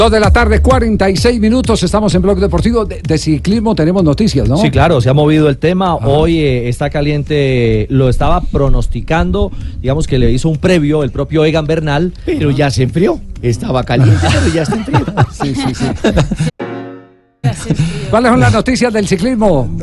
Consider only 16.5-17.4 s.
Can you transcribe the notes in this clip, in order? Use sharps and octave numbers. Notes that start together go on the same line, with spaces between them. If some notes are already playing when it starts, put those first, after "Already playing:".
A#2 F#3 C#4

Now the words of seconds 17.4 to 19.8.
¿Cuáles son las noticias del ciclismo?